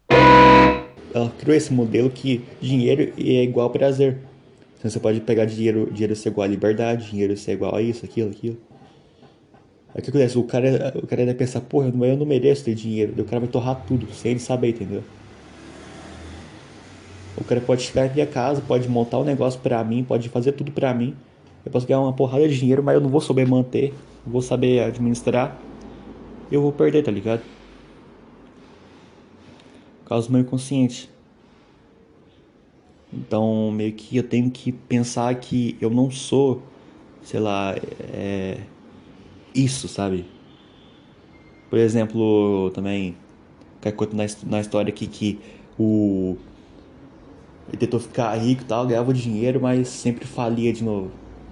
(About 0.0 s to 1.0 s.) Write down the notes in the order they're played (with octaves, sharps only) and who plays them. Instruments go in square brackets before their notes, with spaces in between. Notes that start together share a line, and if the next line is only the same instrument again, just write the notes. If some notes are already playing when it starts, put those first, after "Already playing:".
[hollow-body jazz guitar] C2 C5 [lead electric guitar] D#4 F4 [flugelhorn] B4